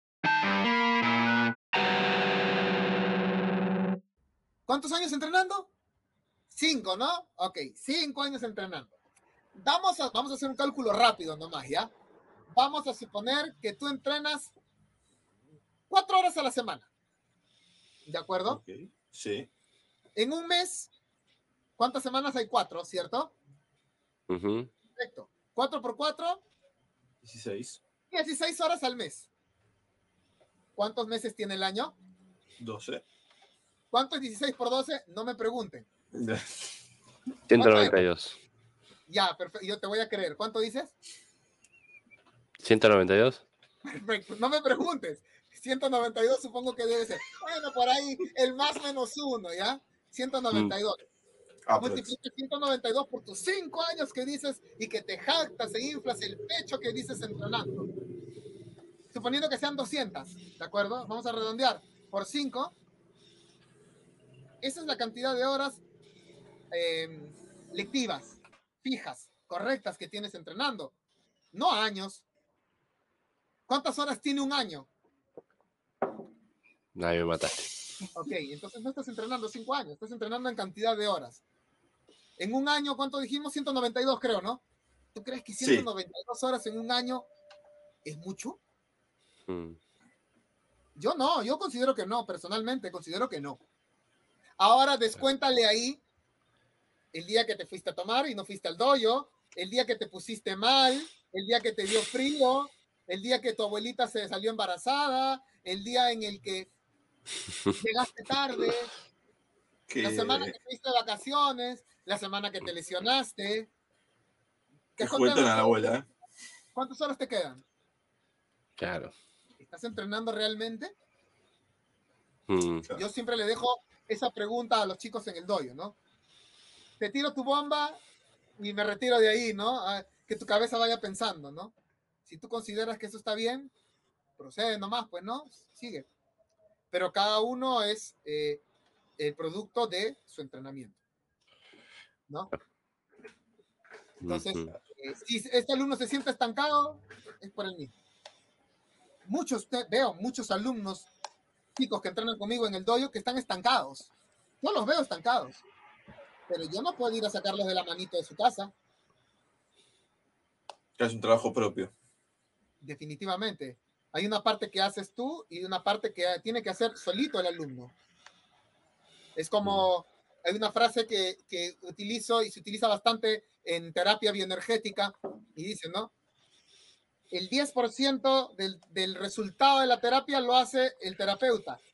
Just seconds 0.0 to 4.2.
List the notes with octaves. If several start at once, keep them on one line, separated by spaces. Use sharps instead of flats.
D#3 G5 A5
G2 C4
A#3 B5
A#2 E4
B4
F#3 G3 G4 B4 F#5 A#5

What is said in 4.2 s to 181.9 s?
¿Cuántos años entrenando? Cinco, ¿no? Ok, cinco años entrenando. Vamos a, vamos a hacer un cálculo rápido nomás, ¿ya? Vamos a suponer que tú entrenas cuatro horas a la semana. ¿De acuerdo? Ok, sí. En un mes, ¿cuántas semanas hay? Cuatro, ¿cierto? Perfecto. Cuatro por cuatro. Dieciséis. Dieciséis horas al mes. ¿Cuántos meses tiene el año? Doce. ¿Cuánto es 16 por 12? No me pregunten. 192. Ya, perfecto. Yo te voy a creer. ¿Cuánto dices? 192. Perfecto. No me preguntes. 192 supongo que debe ser. Bueno, por ahí el más menos uno, ¿ya? 192. Ah, pues. Multiplica 192 por tus 5 años que dices y que te jactas e inflas el pecho que dices entrenando. Suponiendo que sean 200, ¿de acuerdo? Vamos a redondear por 5. Esa es la cantidad de horas eh, lectivas, fijas, correctas que tienes entrenando. No años. ¿Cuántas horas tiene un año? Nadie me mataste. Ok, entonces no estás entrenando 5 años, estás entrenando en cantidad de horas. En un año, ¿cuánto dijimos? 192 creo, ¿no? ¿Tú crees que Sí. 192 horas en un año es mucho? Mm. Yo no, yo considero que no, personalmente considero que no. Ahora descuéntale ahí el día que te fuiste a tomar y no fuiste al doyo, el día que te pusiste mal, el día que te dio frío, el día que tu abuelita se salió embarazada, el día en el que llegaste tarde, la semana que fuiste de vacaciones, la semana que te lesionaste. ¿Qué cuentan a la abuela, ¿eh? ¿Cuántas horas te quedan? Claro. ¿Estás entrenando realmente? Mm. Yo siempre le dejo esa pregunta a los chicos en el doyo, ¿no? Te tiro tu bomba y me retiro de ahí, ¿no? A- que tu cabeza vaya pensando, ¿no? Si tú consideras que eso está bien, procede nomás, pues, ¿no? Sigue. Pero cada uno es eh, el producto de su entrenamiento, ¿no? Entonces, eh, si este alumno se siente estancado, es por el mismo. Muchos, veo muchos alumnos, chicos que entrenan conmigo en el dojo, que están estancados. Yo los veo estancados. Pero yo no puedo ir a sacarlos de la manito de su casa, Que es un trabajo propio. definitivamente. Hay una parte que haces tú y una parte que tiene que hacer solito el alumno. Es como, hay una frase que, que utilizo y se utiliza bastante en terapia bioenergética y dice, ¿no? El 10% del, del resultado de la terapia lo hace el terapeuta.